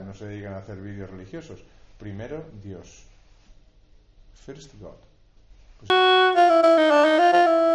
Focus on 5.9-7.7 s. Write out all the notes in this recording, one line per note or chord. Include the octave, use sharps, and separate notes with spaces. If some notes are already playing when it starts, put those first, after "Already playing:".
Already playing: F#4
F4
E4
E4
D#4
D4
D#4
F4
F4
E4